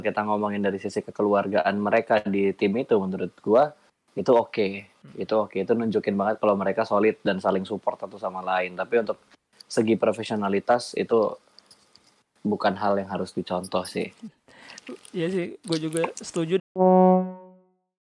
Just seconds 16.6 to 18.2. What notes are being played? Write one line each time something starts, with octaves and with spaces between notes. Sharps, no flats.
F#3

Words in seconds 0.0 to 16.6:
kita ngomongin dari sisi kekeluargaan mereka di tim itu menurut gua itu oke. Itu oke. Itu nunjukin banget kalau mereka solid dan saling support satu sama lain. Tapi untuk segi profesionalitas itu bukan hal yang harus dicontoh sih Iya sih, gue juga setuju